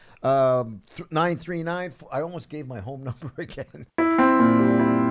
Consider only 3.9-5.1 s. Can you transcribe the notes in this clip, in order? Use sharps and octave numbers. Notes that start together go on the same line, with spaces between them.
E4
C4
A#2
G3
E4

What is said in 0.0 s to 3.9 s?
um, th- nine three nine. I almost gave my home number again.